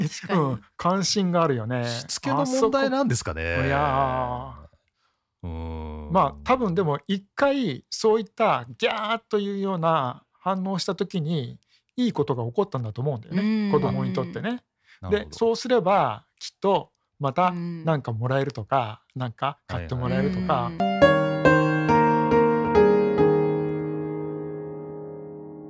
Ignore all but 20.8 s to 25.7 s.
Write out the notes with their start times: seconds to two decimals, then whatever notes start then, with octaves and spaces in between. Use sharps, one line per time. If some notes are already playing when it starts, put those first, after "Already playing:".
Already playing: G3 F5
21.02 D#3 C#5
21.45 D#3 C5
21.89 A#3 A#4
22.31 A#3 A#4
22.65 A#4
22.75 G3 G#4
23.18 D#3 G#4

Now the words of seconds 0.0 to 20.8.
うん、関心があるよね。しつけの問題なんですかね。いやうん。まあ多分でも一回そういったギャーというような反応した時にいいことが起こったんだと思うんだよね、うん。子供にとってね。でそうすればきっとまたうん。なんかもらえるとか、なんか買ってもらえるとか、うん。